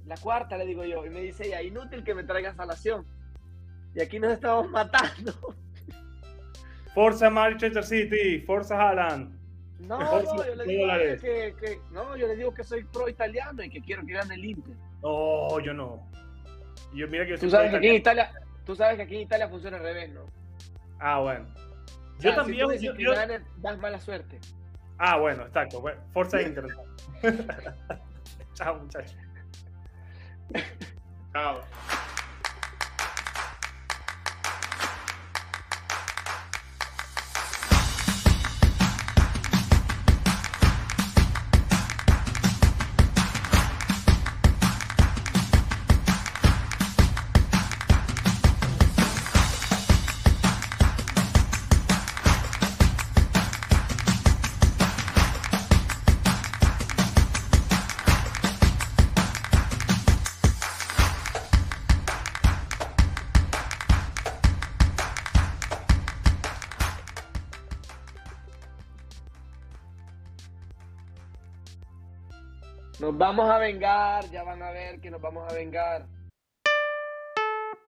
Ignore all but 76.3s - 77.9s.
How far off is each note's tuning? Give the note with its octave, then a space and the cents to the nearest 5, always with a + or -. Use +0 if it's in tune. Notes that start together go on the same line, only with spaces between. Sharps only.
D5 +15
A4 -25